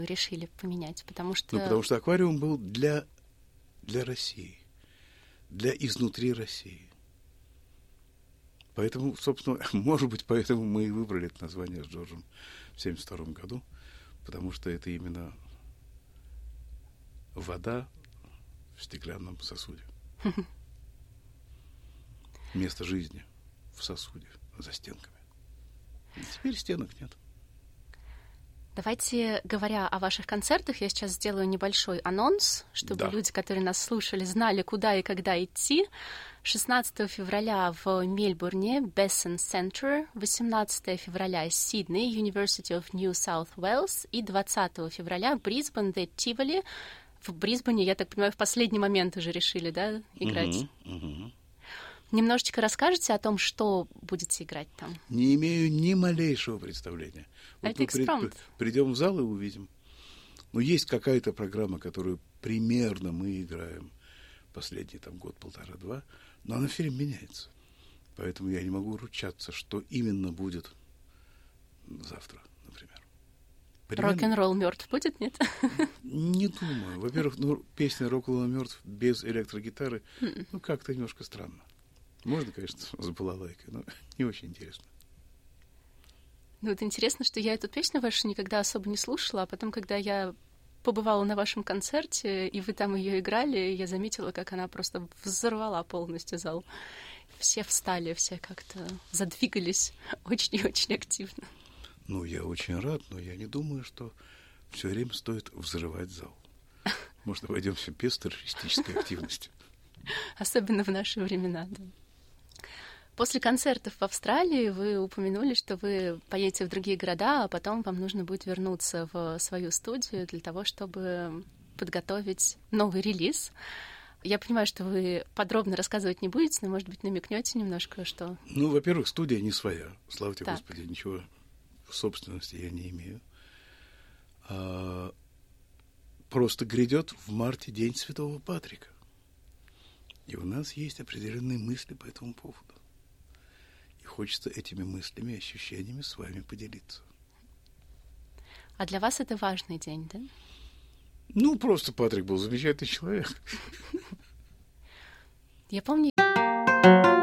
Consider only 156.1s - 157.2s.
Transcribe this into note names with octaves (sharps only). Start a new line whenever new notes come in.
G4
A#3
C5
F#3
F4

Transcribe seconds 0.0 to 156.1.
решили поменять? Потому что... Ну, потому что аквариум был для, для России, для изнутри России. Поэтому, собственно, может быть, поэтому мы и выбрали это название с Джорджем в 1972 году, потому что это именно вода в стеклянном сосуде. Место жизни в сосуде, за стенками. Теперь стенок нет. Давайте, говоря о ваших концертах, я сейчас сделаю небольшой анонс, чтобы да. люди, которые нас слушали, знали, куда и когда идти. 16 февраля в Мельбурне, Бессен Центр, 18 февраля Сидней, University of New South Wales и 20 февраля Брисбен, The Tivoli. В Брисбене, я так понимаю, в последний момент уже решили, да, играть? Угу, угу. Немножечко расскажете о том, что будете играть там? Не имею ни малейшего представления. Вот Это мы придем в зал и увидим. Но есть какая-то программа, которую примерно мы играем последний там год, полтора-два, но она все время меняется. Поэтому я не могу ручаться, что именно будет завтра, например. Рок-н-ролл мертв будет, нет? Не думаю. Во-первых, ну, песня рок-н-ролл мертв без электрогитары, ну, как-то немножко странно. Можно, конечно, с балалайкой, но не очень интересно. Ну, вот интересно, что я эту песню вашу никогда особо не слушала, а потом, когда я побывала на вашем концерте, и вы там ее играли, я заметила, как она просто взорвала полностью зал. Все встали, все как-то задвигались очень и очень активно. Ну, я очень рад, но я не думаю, что все время стоит взрывать зал. Может, обойдемся без террористической активности. Особенно в наши времена, да. После концертов в Австралии вы упомянули, что вы поедете в другие города, а потом вам нужно будет вернуться в свою студию для того, чтобы подготовить новый релиз. Я понимаю, что вы подробно рассказывать не будете, но, может быть, намекнете немножко, что... Ну, во-первых, студия не своя. Слава тебе, Так. Господи, ничего в собственности я не имею. А, просто грядет в марте День Святого Патрика. И у нас есть определенные мысли по этому поводу. И хочется этими мыслями и ощущениями с вами поделиться. А для вас это важный день, да? Ну, просто Патрик был замечательный человек. Я помню,